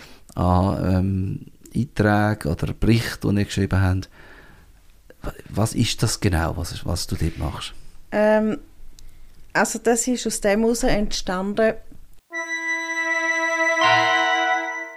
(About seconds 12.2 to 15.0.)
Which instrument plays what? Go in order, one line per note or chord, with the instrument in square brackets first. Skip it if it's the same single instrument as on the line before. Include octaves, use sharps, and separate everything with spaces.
[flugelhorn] E4 [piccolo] B6
[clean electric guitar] A#4 A#5 C6 [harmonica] F#5